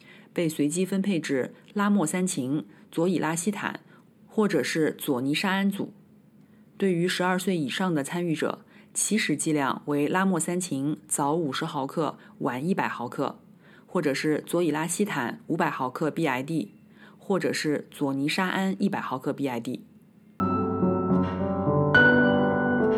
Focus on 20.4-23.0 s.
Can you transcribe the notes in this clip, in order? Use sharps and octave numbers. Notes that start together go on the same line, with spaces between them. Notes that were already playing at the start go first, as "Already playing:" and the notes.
Already playing: G2 F#3 C4 E6
A3
F#3
F#2
G3
D3
B3 F#6
G3
B3
A3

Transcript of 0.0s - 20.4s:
被随机分配至拉莫三嗪、佐乙拉西坦或者是佐尼沙胺组。对于十二岁以上的参与者，起始剂量为拉莫三嗪早五十毫克，晚一百毫克，或者是佐乙拉西坦五百毫克 BID，或者是佐尼沙胺一百毫克 BID。